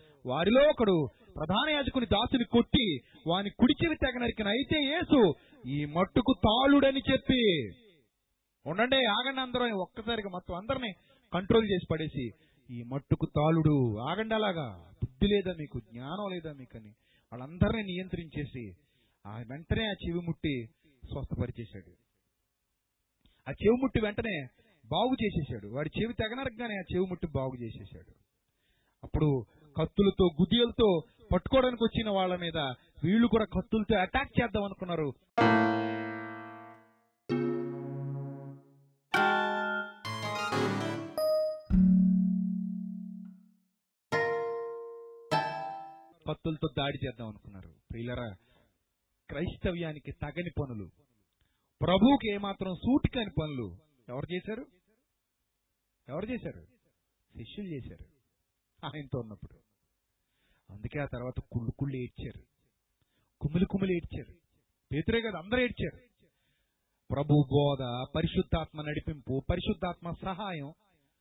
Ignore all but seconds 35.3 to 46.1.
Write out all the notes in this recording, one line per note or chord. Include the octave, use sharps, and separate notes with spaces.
A2 A#3
C#3 B3 F4 G#4
G#3 F#4 G5 A5 F6 F#6
A2 C6
G#3 G#4
A#4 D#6 F6
A2 D3 F#3 C4 F#4 G#4
G3
E4 G5
D#5
F#3 A3
F4 A#4
E4 G5 A5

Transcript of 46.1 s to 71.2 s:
కత్తులతో దాడి చేద్దాం అనుకున్నారు. ప్రియులరా క్రైస్తవ్యానికి తగని పనులు. ప్రభువుకి ఏమాత్రం సూటికని పనులు ఎవరు చేశారు? ఎవరు చేశారు? శిష్యులు చేశారు. ఆయనతో ఉన్నప్పుడు. అందుకే ఆ తర్వాత కుళ్ళు కుళ్ళు ఏడ్చారు. కుమిలి కుమిలి ఏడ్చారు. పేతురే కదా అందరూ ఏడ్చారు. ప్రభు బోధ పరిశుద్ధాత్మ నడిపింపు పరిశుద్ధాత్మ సహాయం